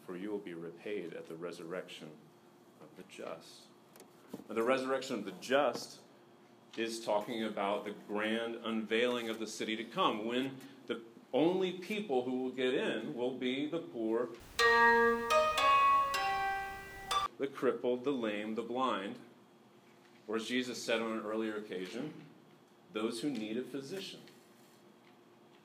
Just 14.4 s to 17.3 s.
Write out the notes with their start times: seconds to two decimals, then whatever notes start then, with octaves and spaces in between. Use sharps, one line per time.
14.59 A#3
15.30 D#5
15.58 C#4
16.14 G4
17.11 D6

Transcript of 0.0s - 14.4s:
for you will be repaid at the resurrection of the just. The resurrection of the just is talking about the grand unveiling of the city to come, when the only people who will get in will be the poor,